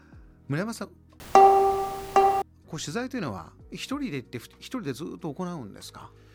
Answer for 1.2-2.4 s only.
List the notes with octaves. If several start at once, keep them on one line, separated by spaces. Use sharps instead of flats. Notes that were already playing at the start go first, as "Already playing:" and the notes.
G4
G4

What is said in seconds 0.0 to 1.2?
村山さん